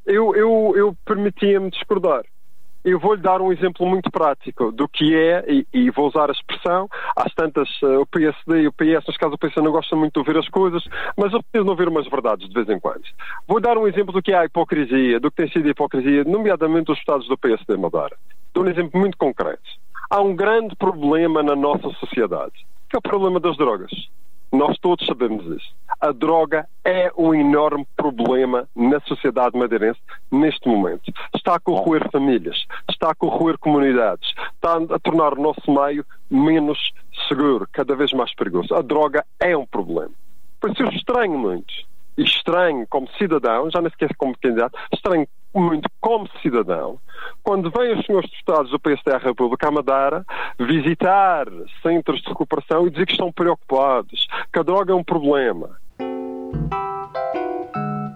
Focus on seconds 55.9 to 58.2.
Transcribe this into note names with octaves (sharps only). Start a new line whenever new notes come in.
C4 F#4 A4
G#1 D3 E3 A#3
G4 G5 B5 D6 E6
C5 E5 F5 G5
D#4 F4 F#4 B4 F#5
D3 G#3 F#5 E6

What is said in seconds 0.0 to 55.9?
Eu, eu, eu permitia-me discordar. Eu vou-lhe dar um exemplo muito prático do que é, e, e vou usar a expressão, às tantas, uh, o PSD e o PS, neste caso o PS não gosta muito de ouvir as coisas, mas eu preciso ouvir umas verdades de vez em quando. Vou dar um exemplo do que é a hipocrisia, do que tem sido a hipocrisia, nomeadamente os Estados do PSD Madeira. Dou um exemplo muito concreto. Há um grande problema na nossa sociedade, que é o problema das drogas. Nós todos sabemos isso. A droga é um enorme problema na sociedade madeirense neste momento. Está a corroer famílias, está a corroer comunidades, está a tornar o nosso meio menos seguro, cada vez mais perigoso. A droga é um problema. Por isso eu estranho muito, e estranho como cidadão, já nem sequer como candidato, estranho muito como cidadão, quando vêm os senhores deputados do PSD da República à Madeira visitar centros de recuperação e dizer que estão preocupados, que a droga é um problema.